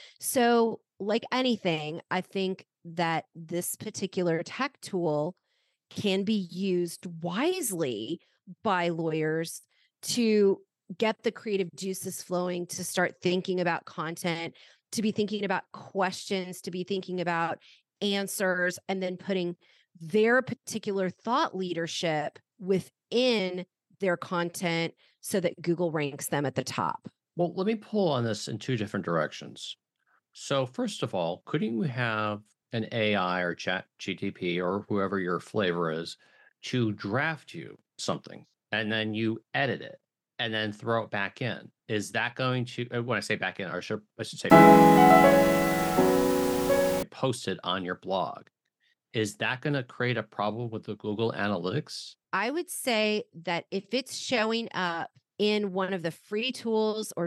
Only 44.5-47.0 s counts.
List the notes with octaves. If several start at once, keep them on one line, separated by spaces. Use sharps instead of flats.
F#2 E3 G#3 E5
F#5
E5
C#5
F#2 F#3 B3
C#5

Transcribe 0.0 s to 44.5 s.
So, like anything, I think that this particular tech tool can be used wisely by lawyers to get the creative juices flowing, to start thinking about content, to be thinking about questions, to be thinking about answers, and then putting their particular thought leadership within their content so that Google ranks them at the top. Well, let me pull on this in two different directions. So, first of all, couldn't we have an AI or chat GTP or whoever your flavor is to draft you something and then you edit it and then throw it back in? Is that going to, uh, when I say back in, or should, I should say